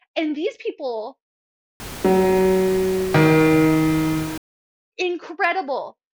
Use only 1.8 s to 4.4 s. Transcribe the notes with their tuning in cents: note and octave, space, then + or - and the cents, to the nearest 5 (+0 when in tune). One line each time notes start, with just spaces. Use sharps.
F#3 +25
D#3 +25